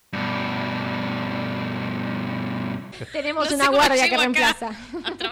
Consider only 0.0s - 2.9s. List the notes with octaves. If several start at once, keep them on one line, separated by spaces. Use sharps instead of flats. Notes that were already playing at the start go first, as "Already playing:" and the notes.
G2 B2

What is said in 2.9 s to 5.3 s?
llega. tenemos una guardia que reemplaza.